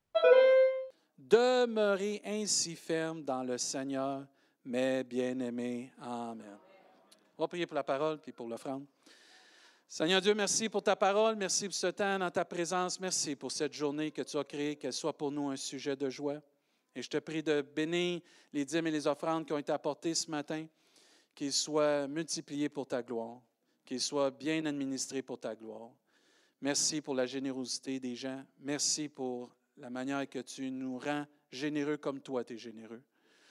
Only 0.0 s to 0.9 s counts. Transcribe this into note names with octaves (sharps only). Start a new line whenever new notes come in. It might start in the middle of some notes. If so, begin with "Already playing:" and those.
E5
B4
C5